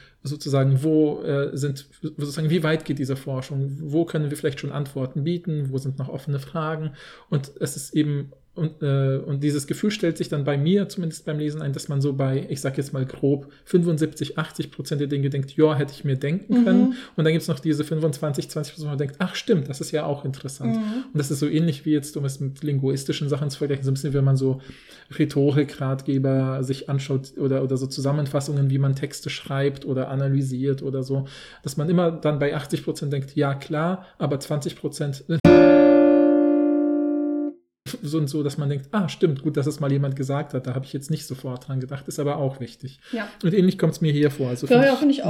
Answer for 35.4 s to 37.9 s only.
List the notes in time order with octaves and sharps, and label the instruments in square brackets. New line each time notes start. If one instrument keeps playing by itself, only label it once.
[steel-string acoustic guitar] D4 F4 C#5